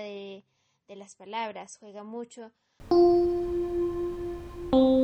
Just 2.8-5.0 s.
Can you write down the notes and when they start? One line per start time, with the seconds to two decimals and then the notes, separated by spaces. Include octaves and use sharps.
2.91 F4
4.73 C4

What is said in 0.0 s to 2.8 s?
de, de las palabras, juega mucho